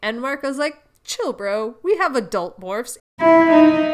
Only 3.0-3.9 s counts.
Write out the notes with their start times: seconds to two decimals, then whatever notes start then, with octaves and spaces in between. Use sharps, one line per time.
3.20 E4
3.51 D#4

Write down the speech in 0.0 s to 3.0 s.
And Marco's like, chill, bro. We have adult morphs.